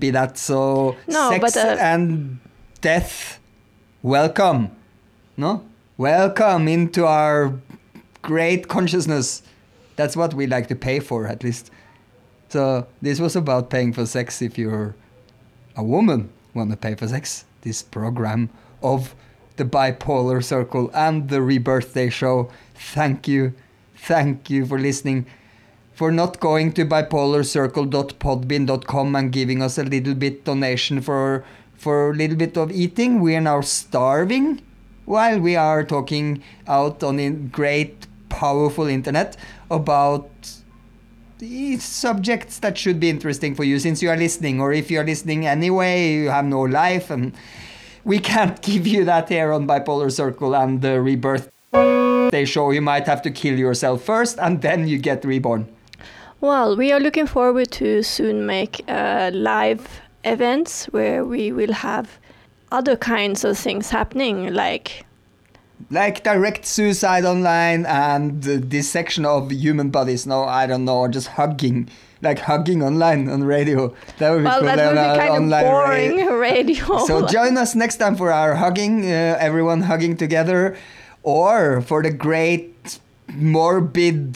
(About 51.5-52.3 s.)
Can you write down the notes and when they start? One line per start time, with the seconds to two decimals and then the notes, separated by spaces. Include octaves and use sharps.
51.74 B3 C#5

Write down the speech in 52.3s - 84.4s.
day show. You might have to kill yourself first and then you get reborn. Well, we are looking forward to soon make uh, live events where we will have other kinds of things happening, like like direct suicide online and uh, dissection of human bodies no i don't know just hugging like hugging online on radio that would be well, cool that would be kind of online ra- boring radio. So join us next time for our hugging, uh, everyone hugging together, or for the great morbid